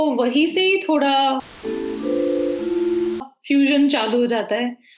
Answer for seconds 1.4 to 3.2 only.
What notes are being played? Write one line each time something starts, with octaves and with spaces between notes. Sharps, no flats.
A3 B3 C#4 E4 G4 A4
D4 F4 A4 B4 C5
A3 E4 F4